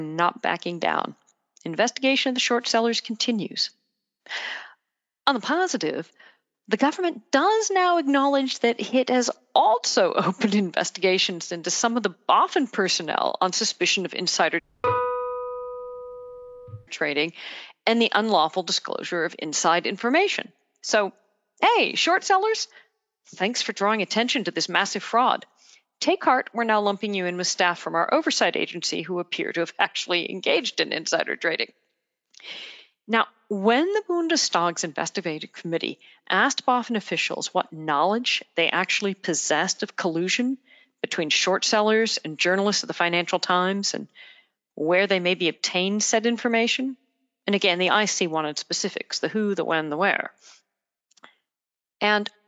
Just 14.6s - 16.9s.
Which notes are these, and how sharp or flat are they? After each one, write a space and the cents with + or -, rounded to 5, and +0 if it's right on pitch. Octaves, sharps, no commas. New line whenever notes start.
B4 +0 D#6 +0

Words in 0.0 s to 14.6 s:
not backing down. Investigation of the short sellers continues. On the positive, the government does now acknowledge that it has also opened investigations into some of the BaFin personnel on suspicion of insider